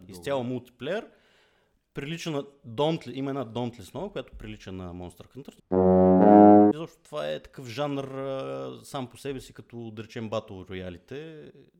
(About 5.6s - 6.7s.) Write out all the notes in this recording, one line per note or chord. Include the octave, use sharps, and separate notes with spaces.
F#2
G#2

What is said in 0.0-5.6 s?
Добре. Изцяло мултиплеер. Прилича на Dauntless, има една Dauntless нова, която прилича на Monster Hunter.